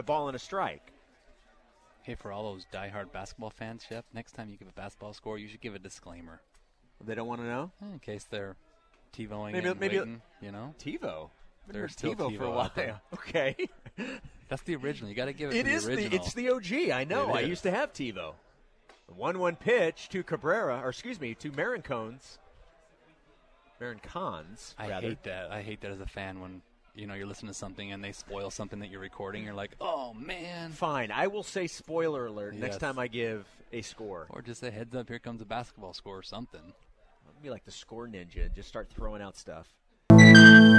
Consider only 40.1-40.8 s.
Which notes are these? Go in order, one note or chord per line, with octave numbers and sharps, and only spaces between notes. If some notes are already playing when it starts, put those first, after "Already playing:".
Already playing: A2 E3 A3
B6
G6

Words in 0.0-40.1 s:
ball and a strike. Hey, for all those diehard basketball fans, Shep, next time you give a basketball score, you should give a disclaimer They don't want to know? Eh, in case they're TiVoing Maybe- and maybe- waiting, you know? TiVo. There's TiVo, still for a while. Okay. That's the original. You got to give it, It to is the the it's the OG. I know. I used to have TiVo. One-one pitch to Cabrera, or excuse me, to Marincones. Marinconz. I rather. hate that. I hate that as a fan when you know you're listening to something and they spoil something that you're recording. You're like, oh man. Fine. I will say spoiler alert next time I give a score. Or just a heads up. Here comes a basketball score or something. I'll be like the score ninja. Just start throwing out stuff.